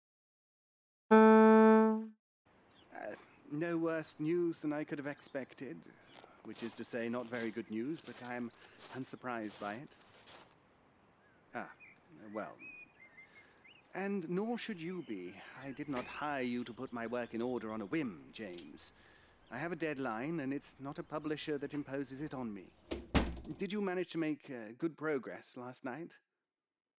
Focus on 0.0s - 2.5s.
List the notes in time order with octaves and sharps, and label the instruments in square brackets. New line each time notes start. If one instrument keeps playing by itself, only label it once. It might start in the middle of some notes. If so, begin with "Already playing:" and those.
[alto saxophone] A3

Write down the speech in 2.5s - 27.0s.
Uh, no worse news than I could have expected, which is to say, not very good news, but I am unsurprised by it. Ah, well, and nor should you be. I did not hire you to put my work in order on a whim, James. I have a deadline, and it's not a publisher that imposes it on me. Did you manage to make uh, good progress last night?